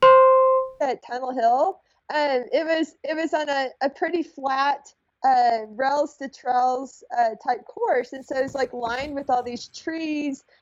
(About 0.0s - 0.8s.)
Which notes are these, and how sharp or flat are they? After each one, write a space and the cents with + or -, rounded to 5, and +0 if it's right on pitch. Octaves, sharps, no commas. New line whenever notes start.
C5 +0 C6 +0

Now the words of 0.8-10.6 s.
at Tunnel Hill, um, it was it was on a, a pretty flat uh, rails to trails uh, type course, and so it's like lined with all these trees